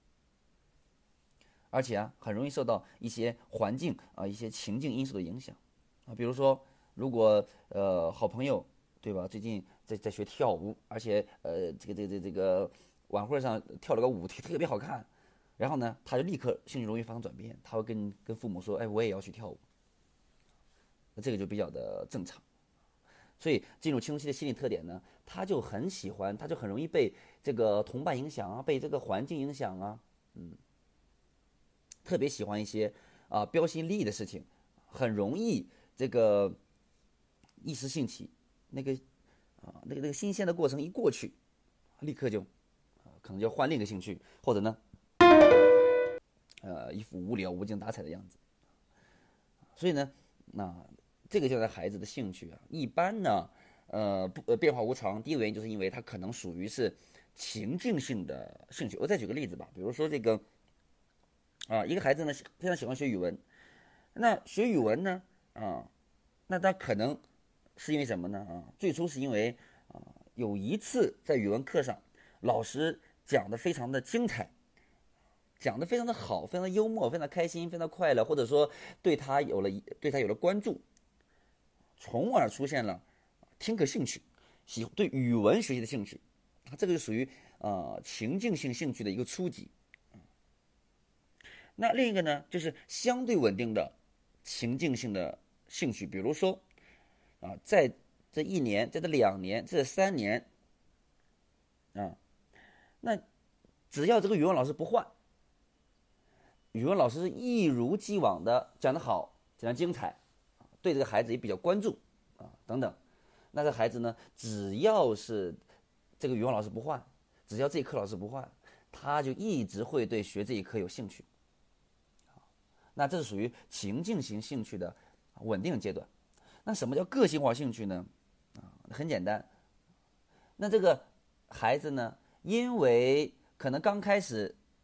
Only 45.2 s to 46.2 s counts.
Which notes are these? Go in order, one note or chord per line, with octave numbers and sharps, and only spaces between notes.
F4
D#4
D5
B4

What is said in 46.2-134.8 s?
呃，一副无聊无精打采的样子。所以呢，那这个就是孩子的兴趣啊，一般呢，呃，不呃变化无常。第一个原因就是因为他可能属于是情境性的兴趣。我再举个例子吧，比如说这个啊，一个孩子呢非常喜欢学语文，那学语文呢啊，那他可能。是因为什么呢？啊，最初是因为啊，有一次在语文课上，老师讲的非常的精彩，讲的非常的好，非常幽默，非常开心，非常快乐，或者说对他有了对他有了关注，从而出现了听课兴趣，喜对语文学习的兴趣，这个就属于啊情境性兴趣的一个初级。那另一个呢，就是相对稳定的情境性的兴趣，比如说。啊，在这一年，在这两年，这三年，啊，那只要这个语文老师不换，语文老师一如既往的讲得好，讲得精彩，对这个孩子也比较关注，啊，等等，那这孩子呢，只要是这个语文老师不换，只要这一课老师不换，他就一直会对学这一课有兴趣，那这是属于情境型兴趣的稳定阶段。那什么叫个性化兴趣呢？啊，很简单。那这个孩子呢，因为可能刚开始，